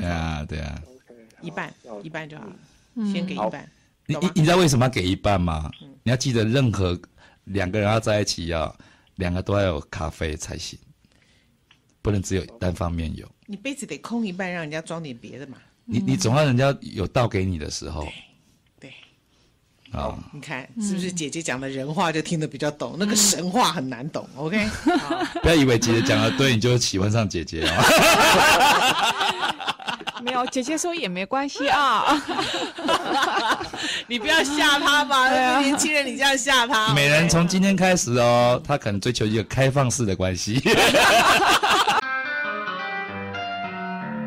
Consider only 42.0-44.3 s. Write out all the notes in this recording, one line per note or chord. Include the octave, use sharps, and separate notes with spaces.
C4
D4
G#3
F#3
G4
G2
F5
F#3
D2